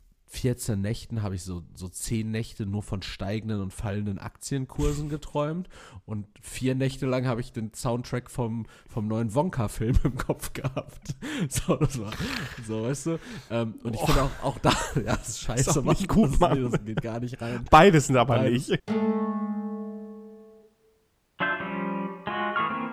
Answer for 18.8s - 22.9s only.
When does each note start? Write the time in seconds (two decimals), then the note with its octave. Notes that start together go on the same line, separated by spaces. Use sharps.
18.88 G#3 A3 A4
21.40 F#3 D4 F4 E5 G6
21.60 F3 G3 C#4
22.27 G#3 F4 F#4
22.56 E3 A3 G#4 C#6 F6
22.70 E3 A#3 C4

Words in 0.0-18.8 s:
14 Nächten habe ich so, so 10 Nächte nur von steigenden und fallenden Aktienkursen geträumt und vier Nächte lang habe ich den Soundtrack vom, vom neuen Wonka-Film im Kopf gehabt. So, das war, so, weißt du? Ähm, und ich finde auch, auch da, ja, das ist scheiße, auch nicht gut, das, Mann. das geht gar nicht rein. Beides sind aber Beides, nicht.